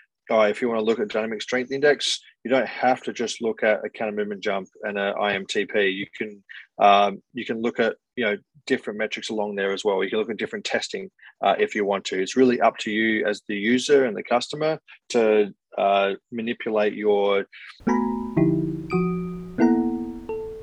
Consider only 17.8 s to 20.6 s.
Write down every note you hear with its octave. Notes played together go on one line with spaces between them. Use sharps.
A3 B3 F#4 G#5 A#5 B5
D3 F3 D#4 E4 G4
F3 F#4 D#6 D7
A#3 B3 E4 A4 F#5 A#5
A4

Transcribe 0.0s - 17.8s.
if you want to look at dynamic strength index, you don't have to just look at a counter movement jump and an IMTP. You can um, you can look at you know different metrics along there as well. You can look at different testing uh, if you want to. It's really up to you as the user and the customer to uh, manipulate your